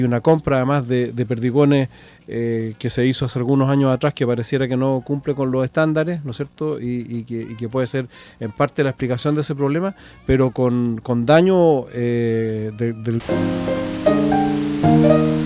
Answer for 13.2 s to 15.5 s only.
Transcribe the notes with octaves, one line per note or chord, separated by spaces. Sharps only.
G#2 F3 C4 D#4 C5
C5
D3 G#3 D4 D#5
G5
D#2 D#3 A#3 F5
D5
D#5